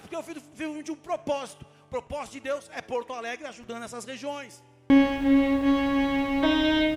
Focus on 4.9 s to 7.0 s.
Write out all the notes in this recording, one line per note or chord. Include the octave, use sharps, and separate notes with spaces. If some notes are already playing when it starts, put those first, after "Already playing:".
Already playing: C#4
C#4
C#4
D#4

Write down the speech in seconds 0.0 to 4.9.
Porque eu vivo de um propósito. O propósito de Deus é Porto Alegre ajudando essas regiões.